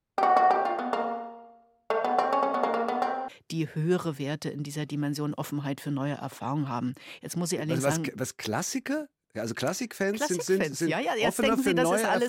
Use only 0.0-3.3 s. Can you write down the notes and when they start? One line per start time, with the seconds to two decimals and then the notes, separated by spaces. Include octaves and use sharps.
0.18 G4
0.23 F#4
0.37 F#4
0.51 G4
0.65 F4
0.79 B3
0.93 A#3
1.90 A3
2.04 B3
2.19 C4
2.33 C#4
2.43 C#4
2.54 B3
2.63 A#3
2.74 A#3
2.88 B3
3.02 C4